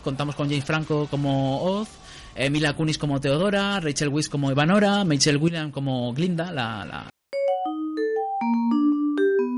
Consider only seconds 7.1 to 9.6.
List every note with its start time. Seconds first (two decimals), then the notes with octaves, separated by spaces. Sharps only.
7.33 C#5
7.48 F#5
7.66 D#4
7.97 A4
8.16 G5
8.41 A#3
8.54 A#3
8.71 D4
8.92 D4
9.18 G4
9.39 B3